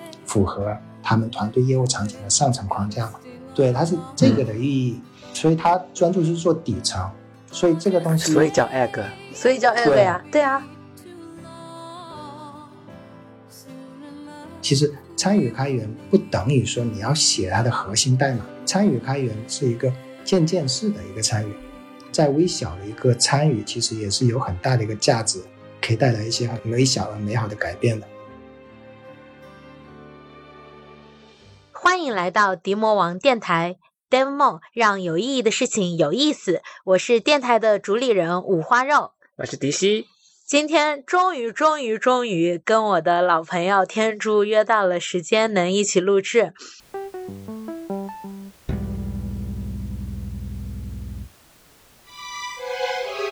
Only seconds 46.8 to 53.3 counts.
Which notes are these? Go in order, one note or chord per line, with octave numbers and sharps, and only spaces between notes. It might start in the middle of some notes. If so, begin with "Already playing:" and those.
G4
F#4
G2
A3
E4
G3
A5
G3
B1 E2 G#2 G3
B5 D6 B6
B4 C5 F#5 G#5 C6
G4 G#4 C#5 E5 G#5 D#6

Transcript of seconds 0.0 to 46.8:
符合。他们团队业务场景的上层框架嘛，对，它是这个的意义，所以它专注是做底层，所以这个东西，所以叫 egg，所以叫 egg 呀，对啊。其实参与开源不等于说你要写它的核心代码，参与开源是一个渐渐式的一个参与，在微小的一个参与，其实也是有很大的一个价值，可以带来一些很微小而美好的改变的。欢迎来到迪魔王电台，Demo 让有意义的事情有意思。我是电台的主理人五花肉，我是迪西。今天终于终于终于跟我的老朋友天珠约到了时间，能一起录制。